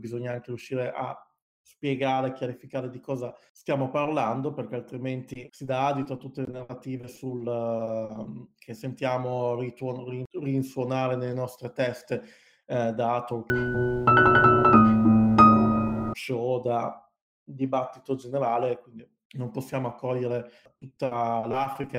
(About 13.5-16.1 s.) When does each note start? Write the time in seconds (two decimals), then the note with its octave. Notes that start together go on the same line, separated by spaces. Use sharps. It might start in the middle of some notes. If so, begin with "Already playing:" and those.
Already playing: B2 F#6
13.74 B2
14.07 B2 E6
14.17 F#6
14.26 E6
14.35 F#6
14.40 B2 E6
14.65 E6
14.73 A2 D#6
15.05 A2
15.38 A2 D#6